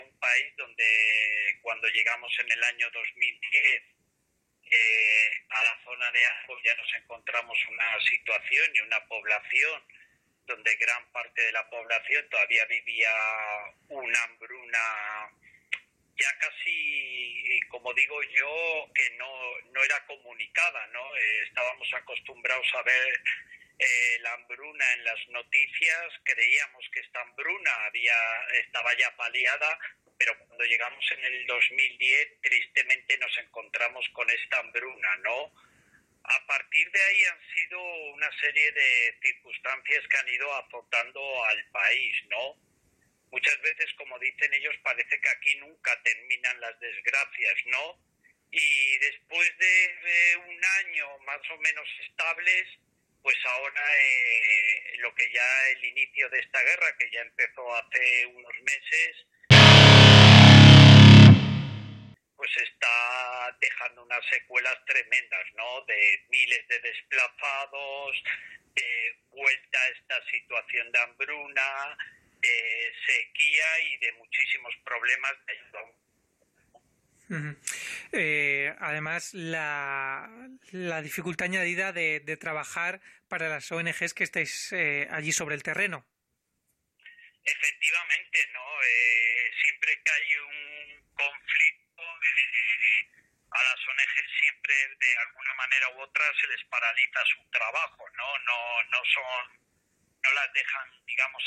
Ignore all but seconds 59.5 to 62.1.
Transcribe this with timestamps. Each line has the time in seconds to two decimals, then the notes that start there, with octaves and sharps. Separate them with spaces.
59.51 G#2 C#3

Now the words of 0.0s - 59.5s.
un país donde cuando llegamos en el año 2010 eh, a la zona de Ajo ya nos encontramos una situación y una población donde gran parte de la población todavía vivía una hambruna ya casi, como digo yo, que no, no era comunicada, ¿no? Eh, estábamos acostumbrados a ver eh, la hambruna en las noticias, creíamos que esta hambruna había, estaba ya paliada, cuando llegamos en el 2010 tristemente nos encontramos con esta hambruna, ¿no? A partir de ahí han sido una serie de circunstancias que han ido azotando al país, ¿no? Muchas veces, como dicen ellos, parece que aquí nunca terminan las desgracias, ¿no? Y después de, un año más o menos estables, pues ahora eh, lo que ya el inicio de esta guerra, que ya empezó hace unos meses,